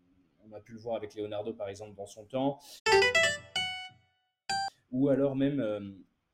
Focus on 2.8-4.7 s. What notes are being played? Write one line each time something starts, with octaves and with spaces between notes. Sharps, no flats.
A4
G4
B4
E5
D5
F#5
G5